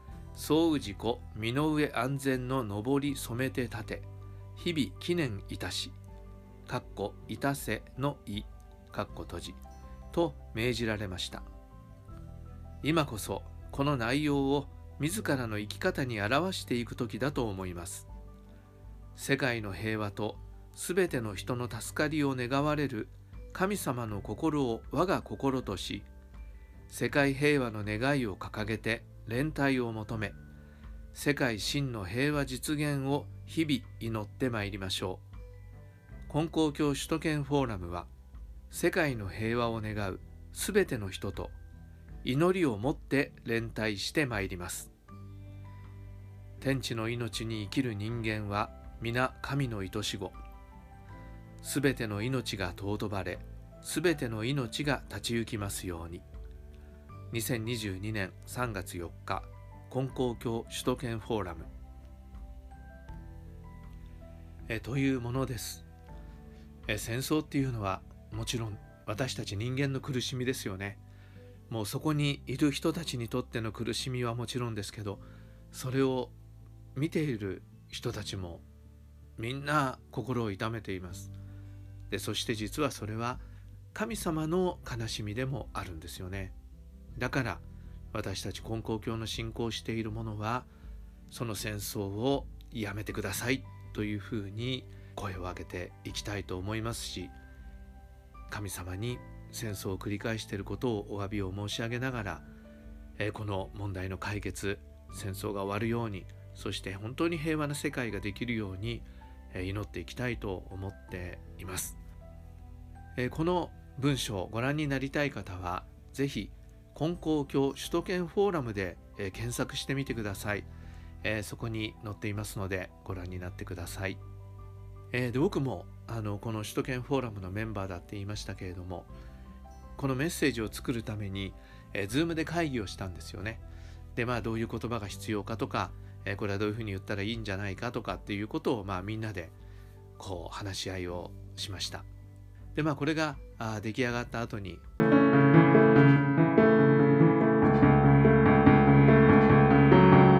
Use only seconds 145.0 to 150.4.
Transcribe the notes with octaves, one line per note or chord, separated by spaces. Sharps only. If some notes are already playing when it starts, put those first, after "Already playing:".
Already playing: C#3 E3 A3 C#4
C#4
C#3
E3
A3
C#3
C#3
E3
A3
C#3
C#3
E3
A3
C#2
C#2
C#3
A3
C#2
C#2
C#3
A3
C#2
C#2
C#3
F#3
C#2